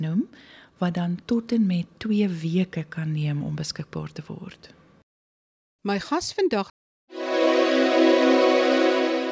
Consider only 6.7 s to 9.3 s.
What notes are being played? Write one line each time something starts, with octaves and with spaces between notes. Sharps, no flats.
C4 E4 F#4 B4 C#5 D#5